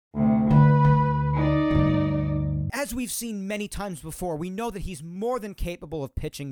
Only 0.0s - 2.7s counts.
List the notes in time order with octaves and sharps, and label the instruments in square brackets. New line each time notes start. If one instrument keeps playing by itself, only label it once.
[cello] D2 C3
[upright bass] D3 [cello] B4
[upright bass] D2
[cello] D#4 D5
[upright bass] D2 G2